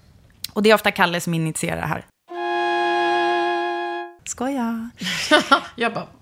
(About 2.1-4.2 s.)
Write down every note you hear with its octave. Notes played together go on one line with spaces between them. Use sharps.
F4 G#5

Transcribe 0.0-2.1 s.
Och det är ofta Kalle som initierar det här.